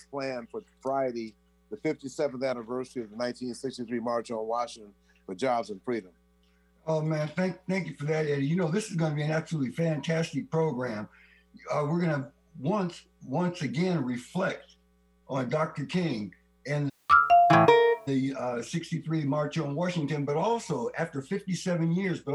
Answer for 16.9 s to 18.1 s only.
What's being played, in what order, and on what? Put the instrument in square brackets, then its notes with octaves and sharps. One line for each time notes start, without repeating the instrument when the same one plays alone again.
[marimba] D6 E6 F6
F5
[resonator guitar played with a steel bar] A2 E3
A#4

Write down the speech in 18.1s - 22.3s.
the uh, 63 March on Washington, but also after 57 years, but